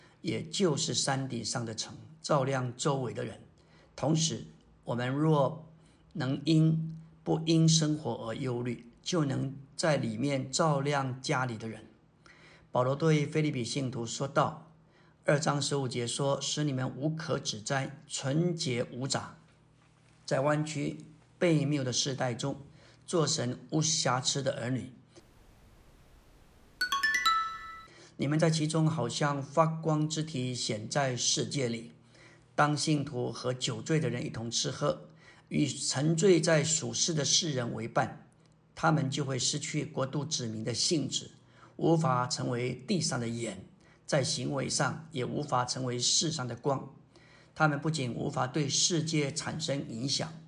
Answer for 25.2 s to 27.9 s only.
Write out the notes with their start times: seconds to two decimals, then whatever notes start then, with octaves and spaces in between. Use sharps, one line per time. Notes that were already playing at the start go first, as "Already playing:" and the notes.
26.81 F#6
26.92 C#6
27.03 A6
27.14 B6
27.26 E6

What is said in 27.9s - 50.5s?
你们在其中好像发光之体显在世界里。当信徒和酒醉的人一同吃喝，与沉醉在属世的世人为伴，他们就会失去国度子民的性质，无法成为地上的眼，在行为上也无法成为世上的光。他们不仅无法对世界产生影响，